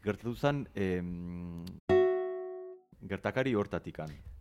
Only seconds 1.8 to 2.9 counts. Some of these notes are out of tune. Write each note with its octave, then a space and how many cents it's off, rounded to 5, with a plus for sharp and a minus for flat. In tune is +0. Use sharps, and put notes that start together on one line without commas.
F#4 +0 E5 +15